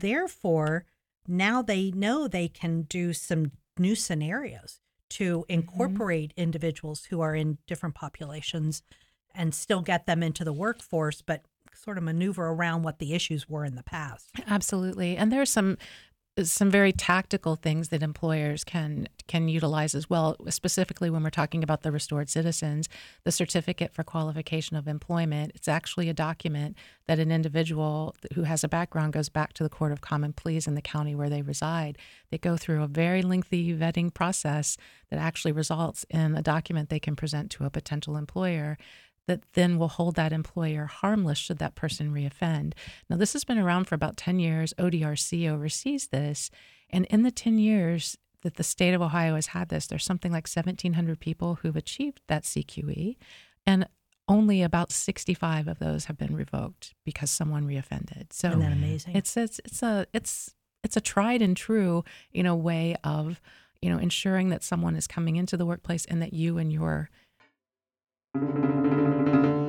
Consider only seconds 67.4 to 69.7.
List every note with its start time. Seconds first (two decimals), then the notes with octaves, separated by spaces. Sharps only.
68.34 C#3
68.42 D3
68.48 C#3
68.56 D3
68.63 C#3
68.69 D3
68.77 C#3
68.84 D3
68.91 C#3
68.98 D3
69.05 C#3
69.11 D3
69.19 C#3
69.26 D3
69.33 C#3
69.44 D3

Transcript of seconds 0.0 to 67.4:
therefore, now they know they can do some new scenarios to mm-hmm. incorporate mm-hmm. individuals who are in different populations and still get them into the workforce, but sort of maneuver around what the issues were in the past. Absolutely. And there's some some very tactical things that employers can can utilize as well specifically when we're talking about the restored citizens the certificate for qualification of employment. It's actually a document that an individual who has a background goes back to the court of common pleas in the county where they reside. They go through a very lengthy vetting process that actually results in a document they can present to a potential employer that then will hold that employer harmless should that person reoffend. Now, this has been around for about 10 years. ODRC oversees this. And in the 10 years that the state of Ohio has had this, there's something like 1,700 people who've achieved that CQE. And only about 65 of those have been revoked because someone reoffended. So Isn't that amazing? It's, it's, it's a, it's, it's a tried and true, you know, way of, you know, ensuring that someone is coming into the workplace and that you and your